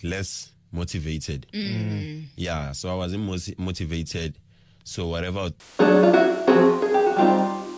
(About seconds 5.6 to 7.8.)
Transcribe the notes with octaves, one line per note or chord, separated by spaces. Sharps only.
F#3 A3 D4 F#4 G#4
F4
E4 F#4
F3 A3 C4 F#4 G#4
G#4
G4
F#4
G3 C4 D#4 F4 G4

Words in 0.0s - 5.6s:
less motivated. Yeah, so I wasn't mos- motivated. So whatever I would